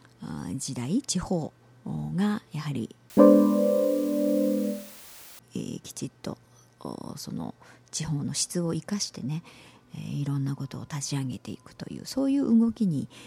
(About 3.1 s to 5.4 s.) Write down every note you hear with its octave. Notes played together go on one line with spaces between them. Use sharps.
G#3 B3 D4 B4 C5 D5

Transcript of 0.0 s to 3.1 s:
時代地方がやはり、